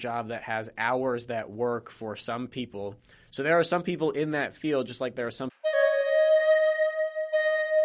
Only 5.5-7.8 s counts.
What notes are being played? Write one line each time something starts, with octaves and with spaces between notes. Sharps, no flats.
D#5
C#5
D#5
D#5